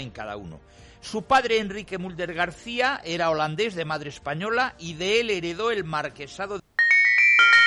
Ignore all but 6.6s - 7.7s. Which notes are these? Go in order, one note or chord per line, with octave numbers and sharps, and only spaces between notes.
A#6
C#7
B6
D7
F6
A#6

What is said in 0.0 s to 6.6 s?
en cada uno. Su padre Enrique Mulder García era holandés de madre española y de él heredó el marquesado